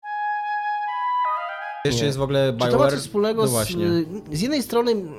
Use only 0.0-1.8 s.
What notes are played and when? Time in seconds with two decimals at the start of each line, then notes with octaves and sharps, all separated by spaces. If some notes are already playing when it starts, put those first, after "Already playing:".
0.03 G#5
0.87 B5
1.25 D#5
1.37 F5
1.49 G5
1.60 G#5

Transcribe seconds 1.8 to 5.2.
jeszcze jest w ogóle Czy to ma BioWare? coś wspólnego no z, właśnie. z jednej strony